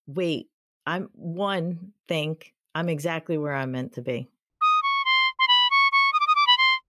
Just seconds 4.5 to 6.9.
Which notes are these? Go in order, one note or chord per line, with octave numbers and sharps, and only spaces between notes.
D#6
C#6
C6
C6
B5
C#6
C#6
D#6
D6
D#6
D6
B5
C6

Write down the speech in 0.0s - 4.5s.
Wait, I'm one, think I'm exactly where I'm meant to be